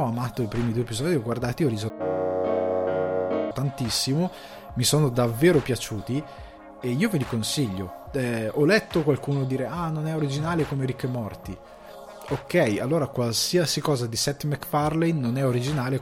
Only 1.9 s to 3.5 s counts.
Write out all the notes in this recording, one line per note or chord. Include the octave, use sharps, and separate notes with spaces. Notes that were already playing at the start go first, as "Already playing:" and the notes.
Already playing: D#3 A3 D#4
F#2 D#3
A3 D#4
D#3
A3 D#4